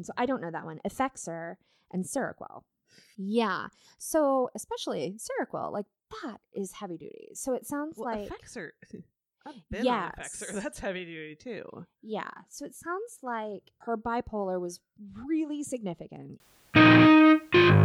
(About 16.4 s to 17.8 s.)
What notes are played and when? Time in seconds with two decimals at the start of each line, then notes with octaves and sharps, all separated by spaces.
16.76 A#2 F3 D#4
17.54 G#2 D#3 F4